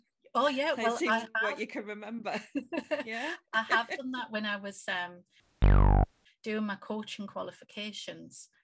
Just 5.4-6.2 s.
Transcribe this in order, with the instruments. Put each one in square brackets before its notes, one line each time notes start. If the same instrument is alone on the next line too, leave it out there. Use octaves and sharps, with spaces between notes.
[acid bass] G1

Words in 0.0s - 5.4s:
Oh yeah, well, I have, what you can remember. yeah, I have done that when I was um,